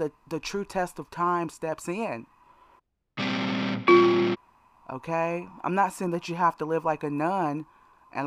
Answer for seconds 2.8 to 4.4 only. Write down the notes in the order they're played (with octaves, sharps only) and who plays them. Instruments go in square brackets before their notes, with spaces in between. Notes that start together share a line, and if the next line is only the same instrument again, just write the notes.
[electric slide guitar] A#2 G3 C4
[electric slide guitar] A#2 G3 C4 [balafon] F4